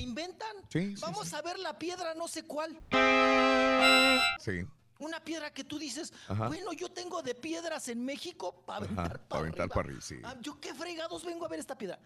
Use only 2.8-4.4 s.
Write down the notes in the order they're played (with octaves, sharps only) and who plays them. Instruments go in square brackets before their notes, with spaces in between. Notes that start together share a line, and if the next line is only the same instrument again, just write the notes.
[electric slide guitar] C4 [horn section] G#4 E5
[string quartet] F5 G5 E6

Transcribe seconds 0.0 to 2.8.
Se inventan. Sí, Vamos a ver la piedra no sé cuál.